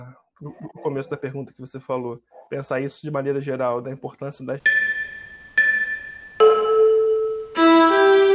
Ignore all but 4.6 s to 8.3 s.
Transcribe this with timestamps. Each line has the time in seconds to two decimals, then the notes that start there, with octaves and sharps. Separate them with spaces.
4.66 A6
5.58 A6
6.40 A4
7.56 E4
7.90 G4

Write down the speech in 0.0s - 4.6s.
o começo da pergunta que você falou, pensar isso de maneira geral, da importância das